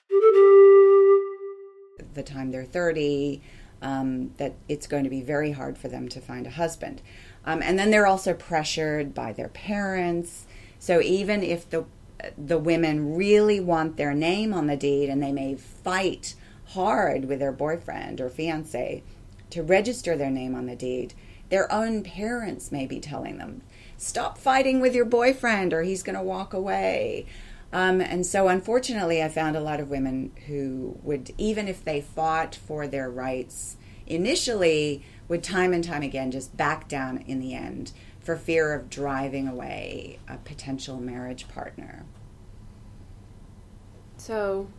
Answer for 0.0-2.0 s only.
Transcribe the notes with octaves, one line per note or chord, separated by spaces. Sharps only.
G4
A4
G4